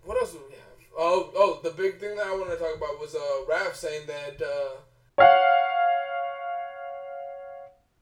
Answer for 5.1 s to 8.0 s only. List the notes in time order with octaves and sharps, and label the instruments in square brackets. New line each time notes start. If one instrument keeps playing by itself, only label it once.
[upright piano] C#5 F5 F#5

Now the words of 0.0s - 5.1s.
What else do we have? Oh, oh. The big thing that I wanted to talk about was uh, Raf saying that uh,